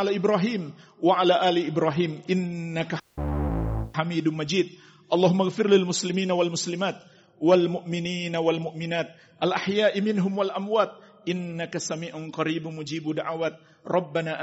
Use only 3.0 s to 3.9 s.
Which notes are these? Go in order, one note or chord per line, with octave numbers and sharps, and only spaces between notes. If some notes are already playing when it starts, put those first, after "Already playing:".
D2
A1